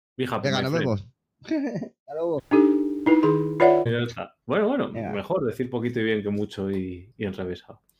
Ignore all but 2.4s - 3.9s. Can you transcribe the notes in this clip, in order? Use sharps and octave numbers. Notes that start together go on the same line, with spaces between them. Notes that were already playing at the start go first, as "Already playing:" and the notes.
D4 D#4 G4 A4
D#4 E4 B4
D#3 G#4 C6
F4 B4 C#5 D5 E5 F#5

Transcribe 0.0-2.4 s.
Venga, nos vemos. Hasta luego.